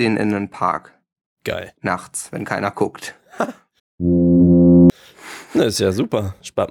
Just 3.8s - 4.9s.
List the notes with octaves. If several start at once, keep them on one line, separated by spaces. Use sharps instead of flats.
F2
F2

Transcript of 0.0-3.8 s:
den in einen Park Geil. nachts, wenn keiner guckt.